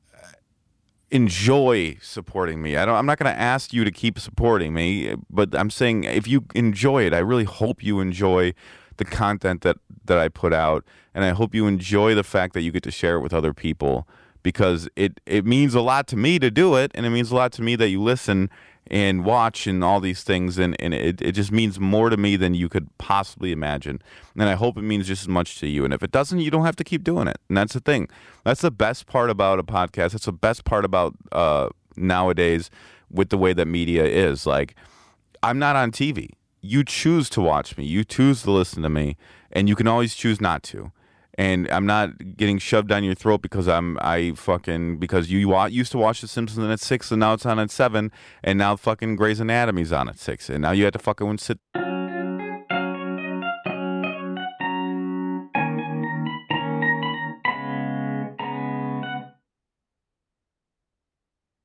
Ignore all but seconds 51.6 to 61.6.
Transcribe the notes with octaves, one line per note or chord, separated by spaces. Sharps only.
F#3 C#4 F4
F4
G#4
F#3 C#4 F5
C#5
D#5
F5
F#3 C#4 D#5
D#5
C#5
F#5
F#3 C#4 A#5
D#3 A#3 C#4 G#5
G#5
A#5
B5
D#3 A#3 C#4 A#5
A#5
B5
A#5
C#3 G#3 B3 B5
C#3 G#3 B3 A#5
F#5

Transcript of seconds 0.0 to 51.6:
enjoy supporting me. I don't. I'm not going to ask you to keep supporting me, but I'm saying if you enjoy it, I really hope you enjoy the content that that I put out, and I hope you enjoy the fact that you get to share it with other people because it it means a lot to me to do it, and it means a lot to me that you listen and watch and all these things and, and it, it just means more to me than you could possibly imagine. And i hope it means just as much to you. And if it doesn't you don't have to keep doing it. And that's the thing. That's the best part about a podcast. That's the best part about uh, nowadays with the way that media is. Like i'm not on tv you choose to watch me. You choose to listen to me. And you can always choose not to and I'm not getting shoved down your throat because I'm I fucking because you wa- used to watch The Simpsons at six and now it's on at seven and now fucking Grey's Anatomy's on at six and now you had to fucking sit